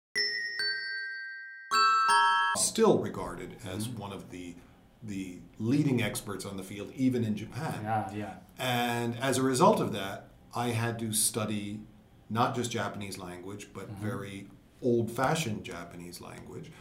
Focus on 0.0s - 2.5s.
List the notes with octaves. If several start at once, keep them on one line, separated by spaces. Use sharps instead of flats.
A#6 B6
G6
C#6 E6 G6 E7
A#5 C#6 G#6 G7